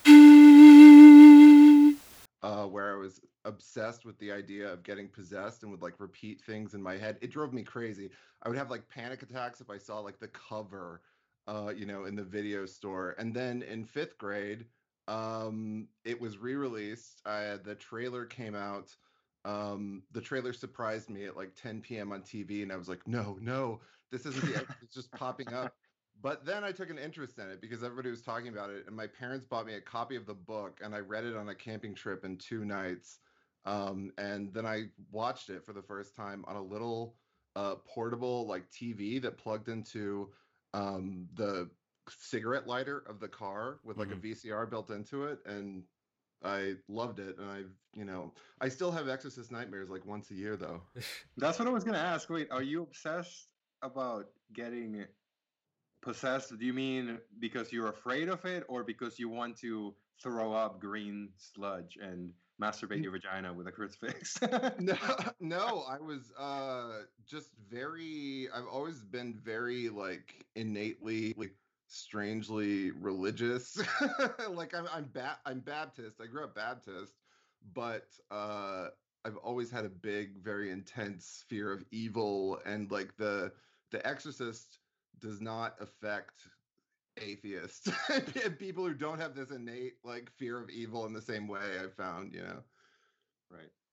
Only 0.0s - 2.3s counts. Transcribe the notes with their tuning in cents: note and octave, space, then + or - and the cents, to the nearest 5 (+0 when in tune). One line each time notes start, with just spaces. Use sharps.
D4 +5